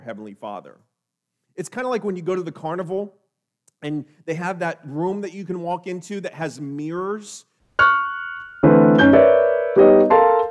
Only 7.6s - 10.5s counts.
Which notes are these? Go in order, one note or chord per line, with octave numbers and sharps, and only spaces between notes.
C#6 F6 F#6
D3 E3 A3 C4 B4 C5
F#2 C#4 D#4 G6 G7
A#4 B4 C#5 D5 E5
G3 B3 D#4 G4 C#5 D#5
A4 A#4 F5 A5 C6